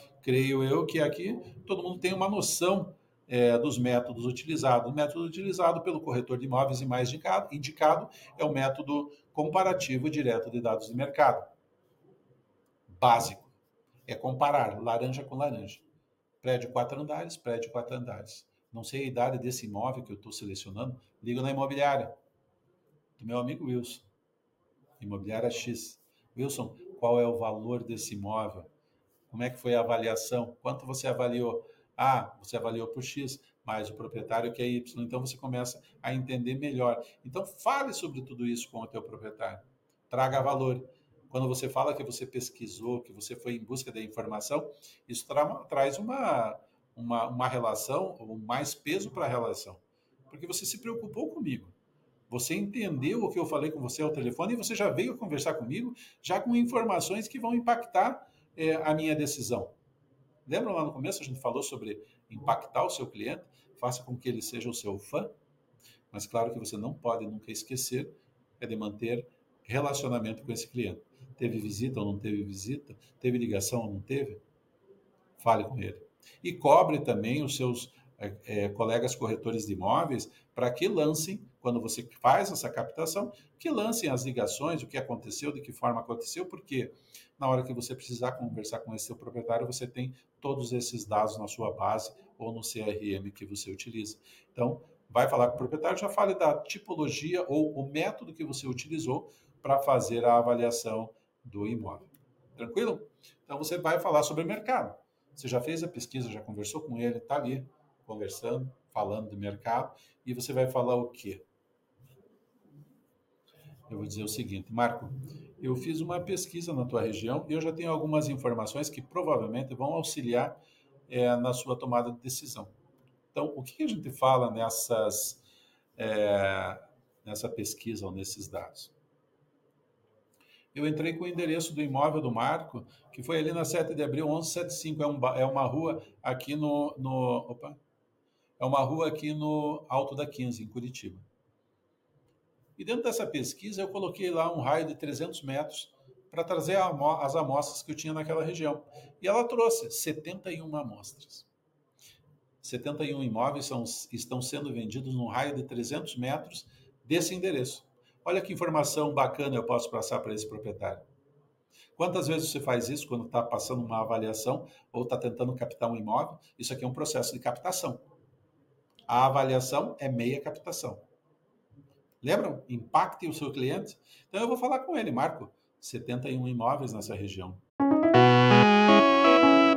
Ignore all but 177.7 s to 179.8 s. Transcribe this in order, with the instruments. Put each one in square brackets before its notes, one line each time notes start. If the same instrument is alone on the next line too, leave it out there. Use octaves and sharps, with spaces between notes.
[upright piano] C#4
D#4
E4
[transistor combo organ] B2 [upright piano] F#4
[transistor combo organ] G#3
[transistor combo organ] C#4 [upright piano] E4
[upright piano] B3 [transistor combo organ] E4
[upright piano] C#4